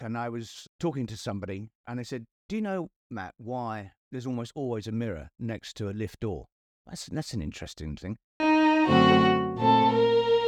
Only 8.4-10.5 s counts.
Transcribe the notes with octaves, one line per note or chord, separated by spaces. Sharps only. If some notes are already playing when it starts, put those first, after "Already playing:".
Already playing: D#4
F#2 D3 A3 C4 F#4
A#2 A3 C4 A4
A#4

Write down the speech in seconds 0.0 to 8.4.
And I was talking to somebody and they said, Do you know, Matt, why there's almost always a mirror next to a lift door? That's, that's an interesting thing.